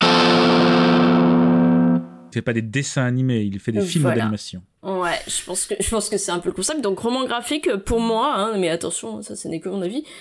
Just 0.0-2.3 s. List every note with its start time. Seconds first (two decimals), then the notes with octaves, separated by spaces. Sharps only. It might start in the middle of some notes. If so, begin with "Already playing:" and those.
0.02 F3 B3 F4 A4 C5 A5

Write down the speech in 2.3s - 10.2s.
fait pas des dessins animés, il fait des films Voilà. d'animation. Ouais, je pense que je pense que c'est un peu le concept. Donc roman graphique pour moi, hein, mais attention, ça ce n'est que mon avis.